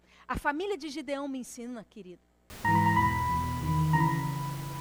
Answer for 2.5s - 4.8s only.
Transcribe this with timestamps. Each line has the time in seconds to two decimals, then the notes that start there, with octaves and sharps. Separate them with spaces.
2.64 G#2 E3 A#5
2.75 B5
2.86 A#5
2.96 E2 B2 B5
3.29 E2 B2
3.61 E2 D#3
3.93 C#3 E3 A#5
4.00 B5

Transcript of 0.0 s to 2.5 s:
A família de Gideão me ensina, querido,